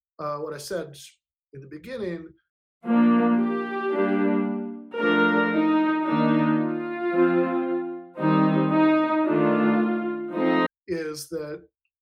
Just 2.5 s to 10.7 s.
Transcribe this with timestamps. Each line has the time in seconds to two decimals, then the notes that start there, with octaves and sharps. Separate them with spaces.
2.84 F3 A#3 D4
3.38 G4
3.91 G3 A#3 D4
4.98 F3 A3 D4 A#4
5.52 D#4
6.05 D#3 A#3 D4 D#4
6.58 F4
7.12 F3 C4
8.19 D#3 G3 C4 D#4
8.72 D#4
9.26 D#3 A3 D4 F4
10.33 F3 A3 C4 D#4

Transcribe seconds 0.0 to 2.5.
uh, what I said in the beginning